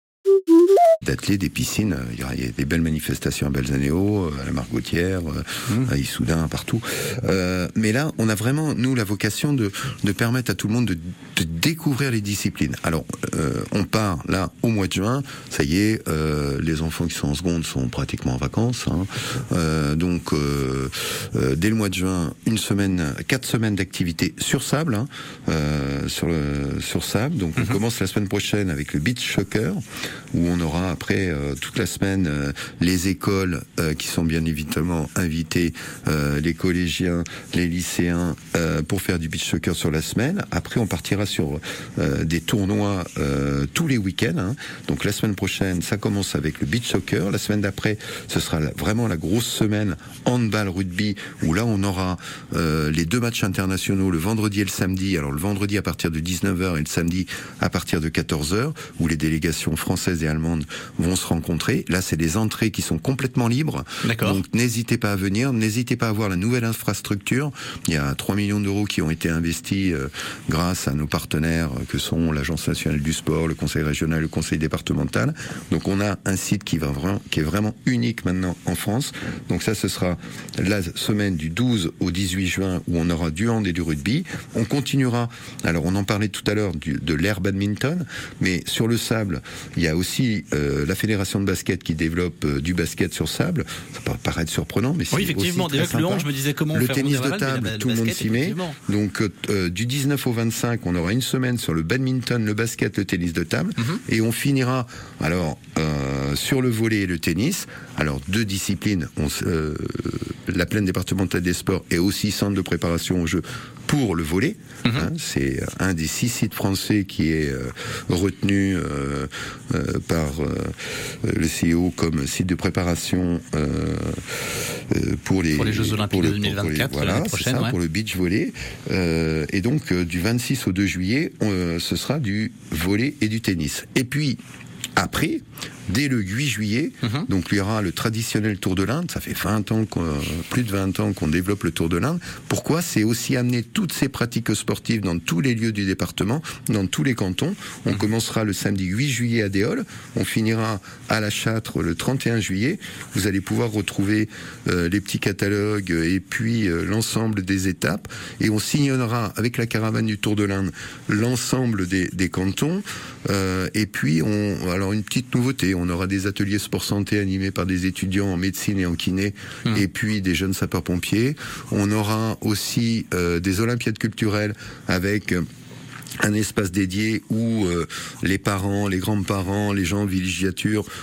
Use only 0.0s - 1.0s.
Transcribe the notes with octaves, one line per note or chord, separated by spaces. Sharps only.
G4
E4
F4
G4
F5
E5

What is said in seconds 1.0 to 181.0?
d'athlètes, des piscines. Euh, il y, a, des belles manifestations à Belzaneo, euh, à la Margotière, mhm. à Issoudun, partout. Euh, mais là, on a vraiment nous la vocation de de permettre à tout le monde de, de découvrir les disciplines. Alors, euh, on part là au mois de juin. Ça y est, euh, les enfants qui sont en seconde sont pratiquement en vacances. Hein. donc, dès le mois de juin, une semaine, quatre semaines semaine d'activité sur sable, hein, euh, sur le sur sable. Donc on mhm. commence la semaine prochaine avec le beach soccer, où on aura après euh, toute la semaine euh, les écoles euh, qui sont bien évidemment invitées, les collégiens, les lycéens pour faire du beach soccer sur la semaine. Après on partira sur des tournois tous les week-ends. Hein. Donc la semaine prochaine ça commence avec le beach soccer. La semaine d'après ce sera vraiment la grosse semaine handball rugby où là on aura les deux matchs internationaux le vendredi et le samedi. Alors le vendredi à partir de 19h et le samedi à partir de 14h, où les délégations françaises et allemandes vont se rencontrer. Là, c'est des entrées qui sont complètement libres. Donc n'hésitez pas à venir, n'hésitez pas à voir la nouvelle infrastructure. Il y a 3 millions d'euros qui ont été investis euh, grâce à nos partenaires euh, que sont l'Agence nationale du sport, le Conseil régional, le Conseil départemental. Donc on a un site qui va vraiment, qui est vraiment unique maintenant en France. Donc ça, ce sera la semaine du 12 au 18 juin où on aura du hand et du rugby. On continuera, alors on en parlait tout à l'heure de l'air badminton, mais sur le sable, il y a aussi euh, la fédération de basket qui développe euh, du basket sur sable. Ça peut paraître surprenant, mais c'est oui, effectivement. Déjà le hand, je me disais comment le tennis de table, tout le monde s'y met. Donc euh, du 19 au 25, on aura une semaine sur le badminton, le basket, le tennis de table, mhm. et on finira alors sur le volet et le tennis. Alors deux disciplines. On, la plaine départementale des sports est aussi centre de préparation aux Jeux pour le volet. Mhm. Hein, c'est un des six sites français qui est euh, retenu euh, euh, par le CEO comme site de préparation pour les, pour les Jeux Olympiques de 2024 voilà, prochaine, pour le beach volley. et donc du 26 au 2 juillet, ce sera du volet et du tennis. Et puis après, dès le 8 juillet, mhm. donc il y aura le traditionnel Tour de l'Inde. Ça fait 20 ans, plus de 20 ans qu'on développe le Tour de l'Inde. Pourquoi C'est aussi amener toutes ces pratiques sportives dans tous les lieux du département, dans tous les cantons? On mhm. commencera le samedi 8 juillet à Déol, on finira à La Châtre le 31 juillet. Vous allez pouvoir retrouver euh, les petits catalogues et puis euh, l'ensemble des étapes. Et on signera avec la caravane du Tour de l'Inde l'ensemble des, des, cantons. Euh, et puis on, alors une petite nouveauté on aura des ateliers sport santé animés par des étudiants en médecine et en kiné, mmh. et puis des jeunes sapeurs-pompiers. On aura aussi euh, des olympiades culturelles avec un espace dédié où euh, les parents, les grands-parents, les gens en villégiature